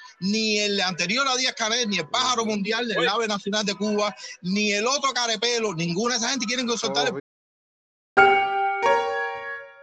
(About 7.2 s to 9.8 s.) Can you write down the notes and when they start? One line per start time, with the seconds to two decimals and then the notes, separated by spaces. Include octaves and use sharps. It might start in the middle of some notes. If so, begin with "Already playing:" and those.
8.17 G4 G5 F6 C#7
8.82 A#4 C#5